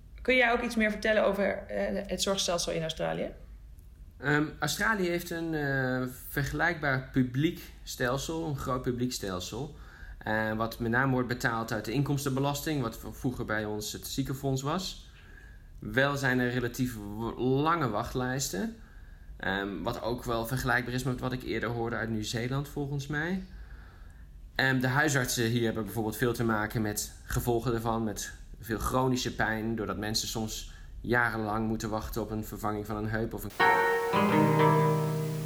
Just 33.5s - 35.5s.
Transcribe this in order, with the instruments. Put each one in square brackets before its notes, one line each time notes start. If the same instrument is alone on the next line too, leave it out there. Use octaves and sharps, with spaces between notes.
[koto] F#4 A4 A#4 C#5 G5
G3 G#3
B2 D#3
D#3 E4 D5